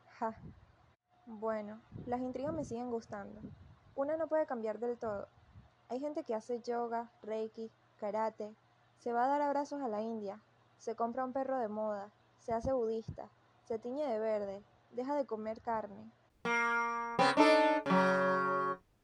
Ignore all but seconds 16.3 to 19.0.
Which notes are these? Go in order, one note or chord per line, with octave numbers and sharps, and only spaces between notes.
A#3
C#3 B3 C4
D4 D#4 A4
C#3 F#3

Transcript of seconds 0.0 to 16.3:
Ja. Bueno, las intrigas me siguen gustando. Una no puede cambiar del todo. Hay gente que hace yoga, reiki, karate, se va a dar abrazos a la India, se compra un perro de moda, se hace budista, se tiñe de verde, deja de comer carne,